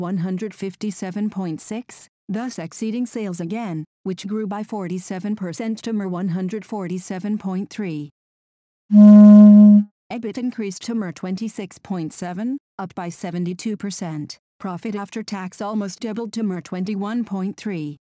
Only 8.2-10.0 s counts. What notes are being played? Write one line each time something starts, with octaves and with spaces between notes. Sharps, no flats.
G#3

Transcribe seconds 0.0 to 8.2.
157.6, thus exceeding sales again, which grew by 47% to mer 147.3.